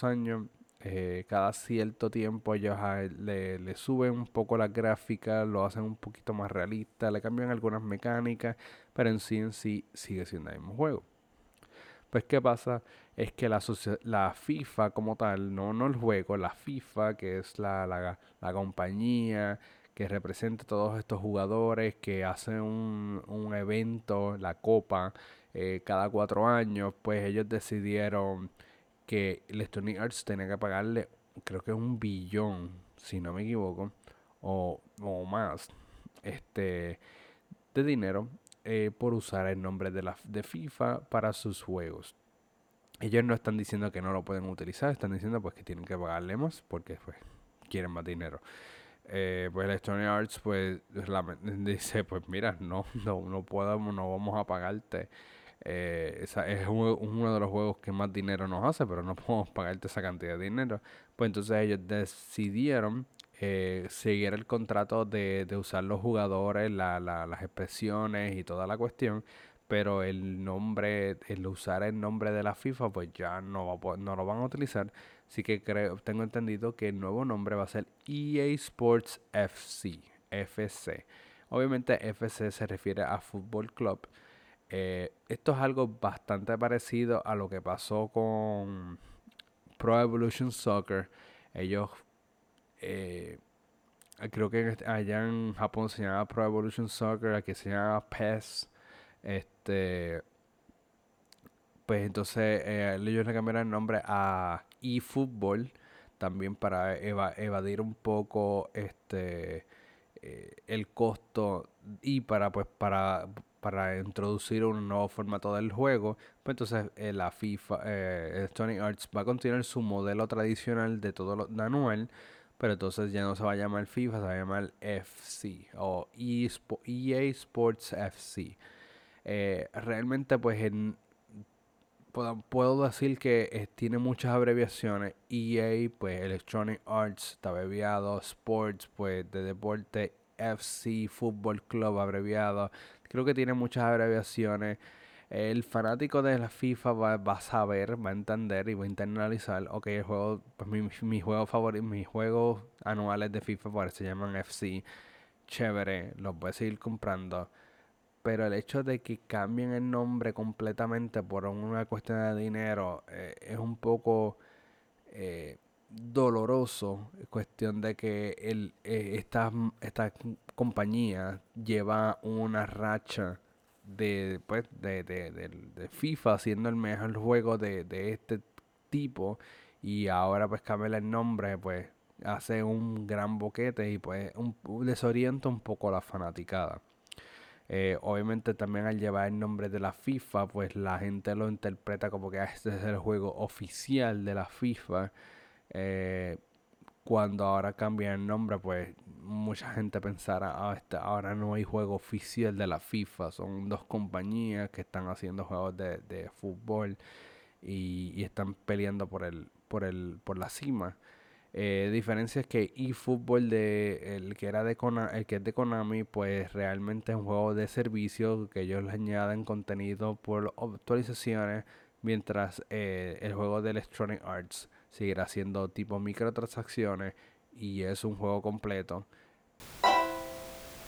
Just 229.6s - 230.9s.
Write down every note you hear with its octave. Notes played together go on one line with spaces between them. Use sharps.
E4 C5 F#5 G5 B5